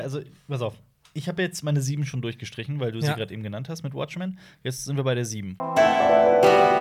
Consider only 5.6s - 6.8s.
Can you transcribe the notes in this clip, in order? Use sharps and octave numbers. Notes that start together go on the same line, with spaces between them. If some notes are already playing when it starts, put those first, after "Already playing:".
Already playing: E3 C4
A3 E4 A4 G5
F#5
D5
B4
B4
G3 B3 F#4 G4